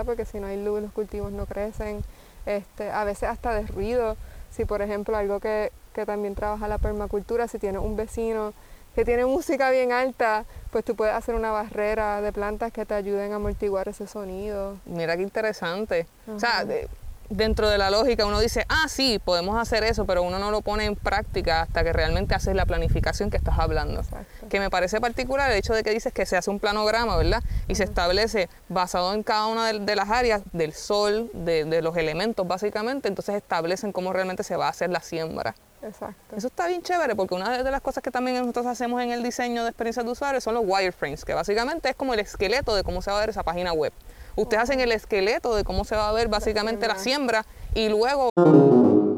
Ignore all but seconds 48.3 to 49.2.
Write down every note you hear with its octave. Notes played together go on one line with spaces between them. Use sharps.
F3
D#3
C#3
B2
G#2